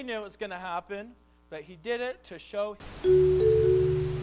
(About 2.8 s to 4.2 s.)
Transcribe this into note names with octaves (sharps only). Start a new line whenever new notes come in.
D2 D3 F#4
E2 B2 A4
A4
F#4
D2
D3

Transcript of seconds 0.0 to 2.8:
knew it was going to happen, but he did it to show